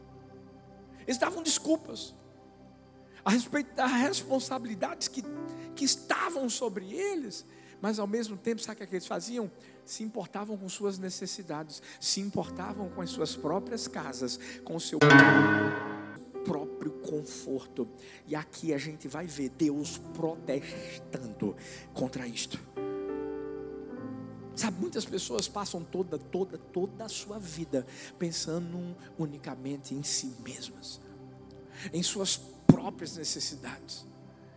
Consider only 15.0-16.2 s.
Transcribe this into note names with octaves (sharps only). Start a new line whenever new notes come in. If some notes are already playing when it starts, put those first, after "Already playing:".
D3
C#3
G#2